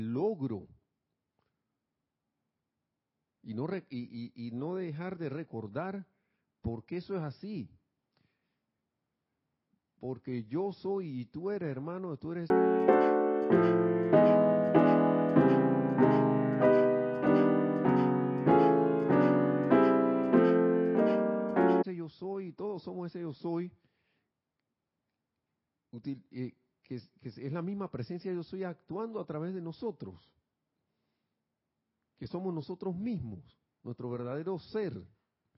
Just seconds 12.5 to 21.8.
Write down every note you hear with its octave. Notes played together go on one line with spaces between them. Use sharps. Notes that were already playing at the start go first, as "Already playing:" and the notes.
Already playing: F#3 A3 C#4 F#4
A3 D4 F#4 A4 C5
A2 F3 A3
E3 G#3 B3 D#4
E3 G#3 B3 D4
C#3 E3 G3 C4
C3 D#3 G#3
B3 D#4 G4 B4 D#5
D#3 G3 B3 D4
C#3 F#3 B3
E3 A3 C#4 F4 G#4
C#3 F#3 B3 D4
G3 C4 E4 G#4
F3 A3 C4
G3 A#3 D#4
F#3 A3 C#4 F4